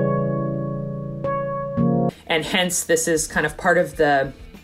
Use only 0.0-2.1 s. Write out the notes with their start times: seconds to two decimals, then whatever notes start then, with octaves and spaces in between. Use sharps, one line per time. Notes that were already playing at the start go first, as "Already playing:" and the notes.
Already playing: C#3 E3 G3 C#5
1.24 C#5
1.77 C#3 F3 A#3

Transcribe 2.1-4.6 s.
And hence, this is kind of part of the